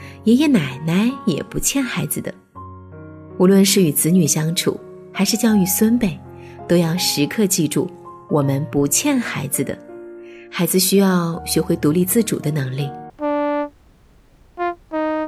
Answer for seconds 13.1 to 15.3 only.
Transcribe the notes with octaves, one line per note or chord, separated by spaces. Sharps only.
D4
F4
D#4